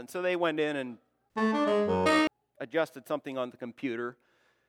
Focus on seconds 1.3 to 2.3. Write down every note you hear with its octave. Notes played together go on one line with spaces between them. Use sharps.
A3
D4
G#3
F#2
D#4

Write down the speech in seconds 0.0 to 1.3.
And so they went in and